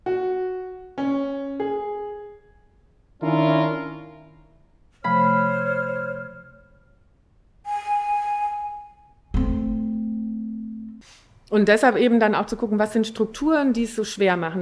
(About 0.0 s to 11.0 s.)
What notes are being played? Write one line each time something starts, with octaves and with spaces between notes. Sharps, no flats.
F#4
C#4
G#4
D#3 C#4 D4 E4 F4 A#4
C3 F3 A3 C5 C#5 B5 F6
G#5
A3 C4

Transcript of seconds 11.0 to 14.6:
Und deshalb eben dann auch zu gucken, was sind Strukturen, die es so schwer machen.